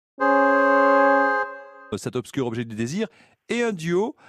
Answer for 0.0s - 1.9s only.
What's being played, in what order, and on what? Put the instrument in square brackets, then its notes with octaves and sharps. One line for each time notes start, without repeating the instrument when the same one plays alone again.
[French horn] C#4 [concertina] G#4 C5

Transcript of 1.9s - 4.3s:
euh, cet obscur objet du désir, et un duo